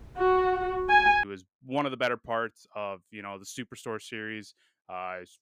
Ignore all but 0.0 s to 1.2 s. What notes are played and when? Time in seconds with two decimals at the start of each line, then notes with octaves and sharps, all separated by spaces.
0.17 F#4
0.89 G#5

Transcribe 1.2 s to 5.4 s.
was one of the better parts of you know the Superstore series. Uh,